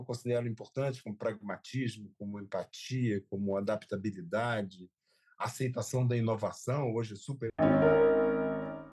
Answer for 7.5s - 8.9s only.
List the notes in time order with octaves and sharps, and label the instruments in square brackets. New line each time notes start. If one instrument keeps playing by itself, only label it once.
[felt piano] G#1 C#4
[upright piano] A#4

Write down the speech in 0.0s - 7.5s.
considero importantes, como pragmatismo, como empatia, como adaptabilidade, aceitação da inovação, hoje é super